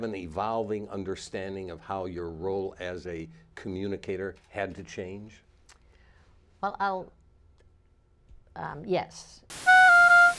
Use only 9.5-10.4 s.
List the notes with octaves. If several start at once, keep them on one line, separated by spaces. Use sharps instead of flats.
F#5
F5
F5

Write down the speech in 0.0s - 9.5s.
an evolving understanding of how your role as a communicator had to change? Well, I'll, um, yes,